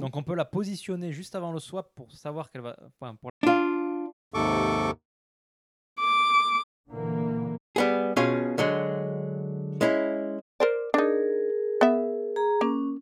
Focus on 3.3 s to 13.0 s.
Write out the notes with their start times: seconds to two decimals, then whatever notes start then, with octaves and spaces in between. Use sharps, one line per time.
3.43 D4 F4
4.34 D#2 G#2 C3 A4 C#6 D6
6.00 D6
6.90 A#2 D3 E3 A#3
7.76 G3 B3 G#4
8.16 B2 C#4 F4 G#4 F5
8.58 D3 F#3 G#3
9.81 G#3 C#4 E4
10.60 A#4 C5 D5
10.94 D4 D#4 G#4 A#4
11.81 B3 E5
12.36 G#4 A#5
12.61 A#3 C#4